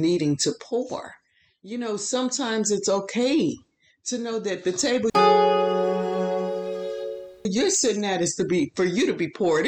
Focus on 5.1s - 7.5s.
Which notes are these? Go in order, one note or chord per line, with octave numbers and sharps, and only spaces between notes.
F#3 F#4 G#4 A4 C#5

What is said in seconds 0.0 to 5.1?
needing to pour. You know, sometimes it's okay to know that the table